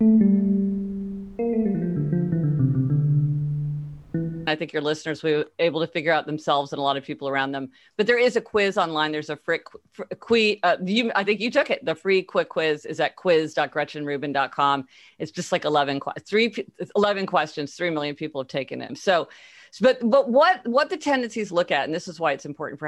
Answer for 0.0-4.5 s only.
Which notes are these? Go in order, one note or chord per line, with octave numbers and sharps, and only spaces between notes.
A3
G3
A#3
A3
G3
E3
F3
D3
F3
E3
D3
C3
C3
D3
E3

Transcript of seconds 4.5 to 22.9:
I think your listeners will be able to figure out themselves and a lot of people around them. But there is a quiz online. There's a free, fr- uh, you, I think you took it. The free quick quiz is at quiz.gretchenrubin.com. It's just like 11, three, 11 questions. Three million people have taken them. So but but what what the tendencies look at and this is why it's important for